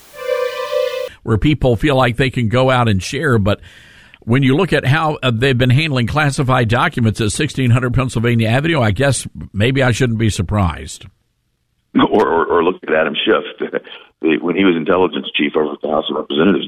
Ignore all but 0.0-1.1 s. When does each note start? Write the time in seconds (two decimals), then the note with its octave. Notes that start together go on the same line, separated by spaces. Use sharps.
0.12 B4 C5 D5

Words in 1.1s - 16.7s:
where people feel like they can go out and share, but when you look at how uh, they've been handling classified documents at 1600 Pennsylvania Avenue, I guess maybe I shouldn't be surprised. or, or, or look at Adam Schiff when he was intelligence chief over at the House of Representatives.